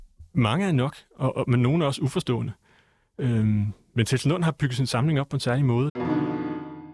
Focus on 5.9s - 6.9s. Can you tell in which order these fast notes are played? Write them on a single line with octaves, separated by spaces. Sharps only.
B2 F2 D#3 D3